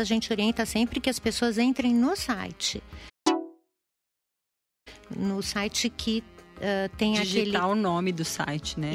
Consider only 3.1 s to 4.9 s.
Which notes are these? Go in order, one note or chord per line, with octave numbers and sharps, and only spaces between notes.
D4 E4 F#4 B4 E5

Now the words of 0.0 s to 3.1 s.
A gente orienta sempre que as pessoas entrem no site,